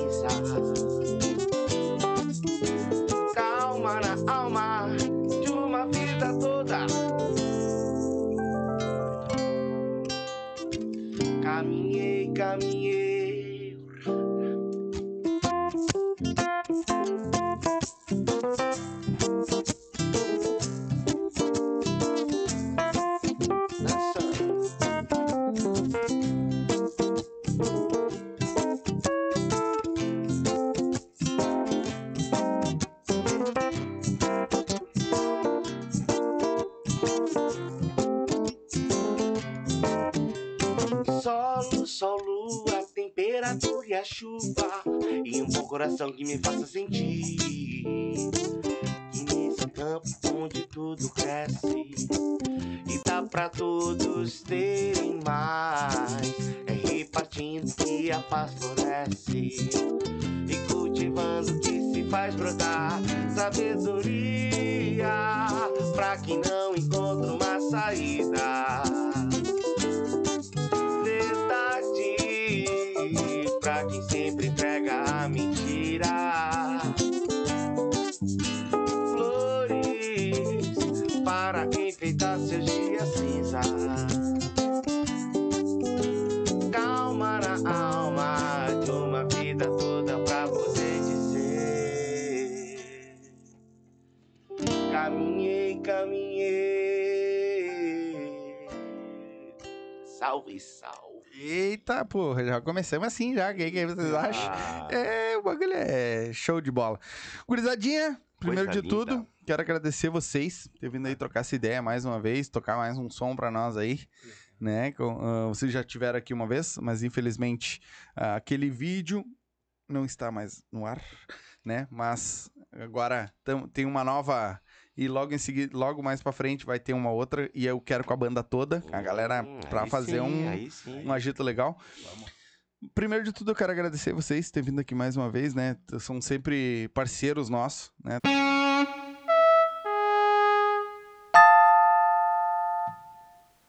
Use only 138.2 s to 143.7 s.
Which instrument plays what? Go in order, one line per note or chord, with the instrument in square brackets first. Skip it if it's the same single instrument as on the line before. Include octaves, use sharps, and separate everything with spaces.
[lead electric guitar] C#4
[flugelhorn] E5
G#4
[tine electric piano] F5 A5 D#6 A6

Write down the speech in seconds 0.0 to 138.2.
Calma caminheiro. temperatura e a chuva E um bom coração que me faça sentir. Que nesse campo onde tudo cresce E dá pra todos terem mais É repartindo que a paz floresce. E cultivando que se faz brotar Sabedoria Pra que não encontra uma saída. Verdade Pra quem sempre prega a mentira. Flores para enfeitar seus dias cinza. Calma na alma de uma vida toda pra poder dizer. Caminhei, caminhei. Salve, salve. Eita, porra, já começamos assim já. O que, que vocês acham? Ah, É, o bagulho é show de bola. Gurizadinha, primeiro Coisa de linda. tudo, quero agradecer vocês por ter vindo aí trocar essa ideia mais uma vez, tocar mais um som pra nós aí, né? Com, ah, vocês já tiveram aqui uma vez, mas infelizmente ah, aquele vídeo não está mais no ar, né? Mas agora tem uma nova e logo em seguida, logo mais pra frente vai ter uma outra e eu quero com a banda toda, a galera Hum, pra aí fazer sim, um aí sim. um agito legal. Primeiro de tudo, eu quero agradecer vocês por terem vindo aqui mais uma vez, né? São sempre parceiros nossos, né?